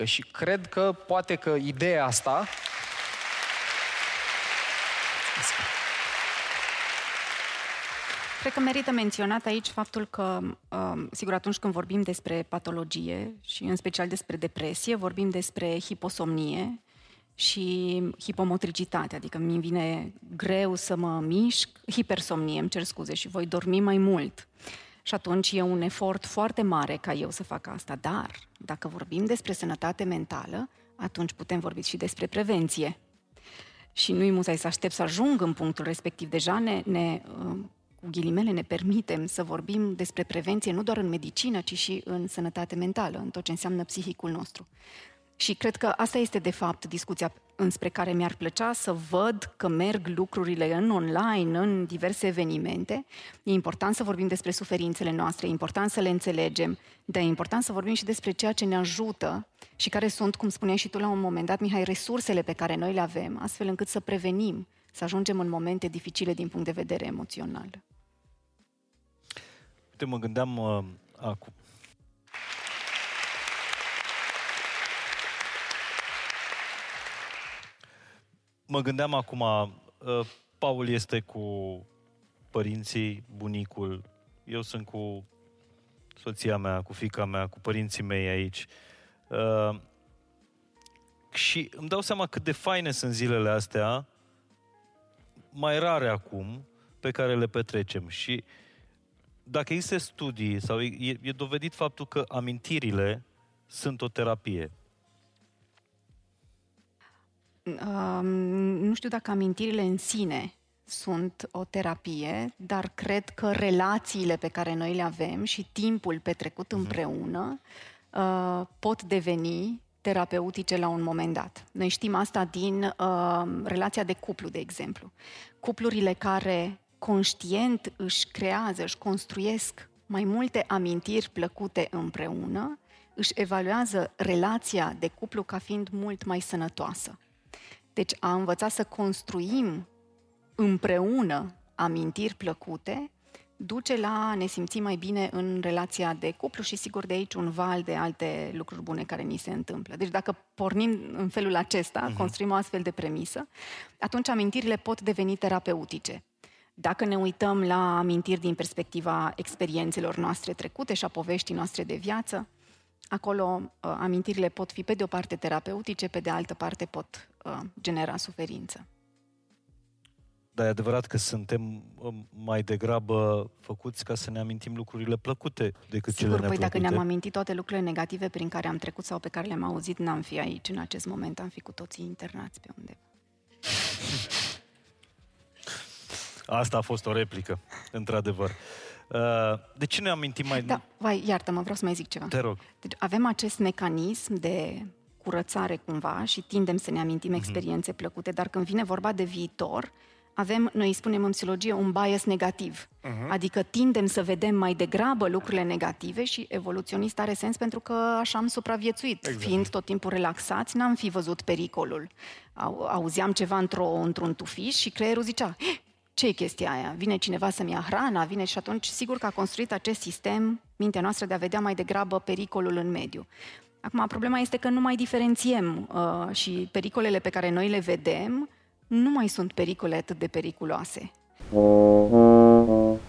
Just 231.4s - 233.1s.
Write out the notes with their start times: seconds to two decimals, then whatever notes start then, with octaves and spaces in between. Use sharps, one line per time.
231.53 G#2
232.10 A#2
232.67 A2